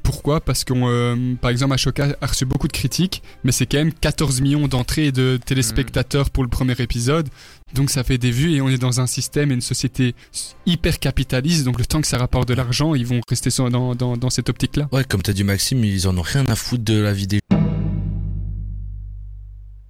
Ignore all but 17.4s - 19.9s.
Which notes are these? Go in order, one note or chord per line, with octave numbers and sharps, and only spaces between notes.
G1 D#3 E3 G3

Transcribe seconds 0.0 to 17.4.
Pourquoi? Parce que, euh, par exemple, Ashoka a reçu beaucoup de critiques, mais c'est quand même 14 millions d'entrées et de téléspectateurs pour le premier épisode. Donc ça fait des vues et on est dans un système et une société hyper capitaliste. Donc le temps que ça rapporte de l'argent, ils vont rester dans, dans, dans cette optique-là. Ouais, comme t'as dit Maxime, ils en ont rien à foutre de la vie des